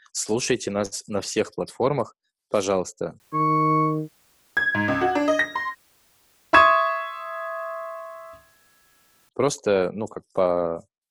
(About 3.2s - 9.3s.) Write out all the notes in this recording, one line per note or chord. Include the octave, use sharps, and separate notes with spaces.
D#3 C#6
G#6
G#2
C#2
F#4
D4
D#5
A#6
C6
E5 C6 C#6 D#6 G#6 E7